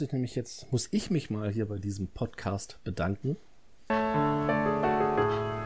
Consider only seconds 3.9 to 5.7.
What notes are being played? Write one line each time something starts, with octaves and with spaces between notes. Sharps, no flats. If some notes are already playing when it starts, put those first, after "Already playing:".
Already playing: A3 C#5
D3
A3 D5
G#4
A3 F#4
G#4
A2 G#4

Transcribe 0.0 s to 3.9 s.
ich nämlich jetzt, muss ich mich mal hier bei diesem Podcast bedanken.